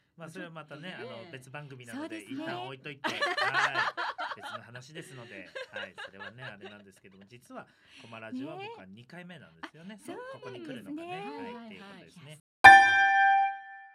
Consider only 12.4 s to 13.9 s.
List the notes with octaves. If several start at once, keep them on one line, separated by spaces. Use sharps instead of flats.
G5 A6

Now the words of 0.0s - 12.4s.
まあそれはまたねあねの別番組なので一旦置いといて、はい、別の話ですので、はい、それはねあれなんですけども実は コマラジはね僕は2回目なんですよね。そうここに来るのがね、はい、っていうことですね。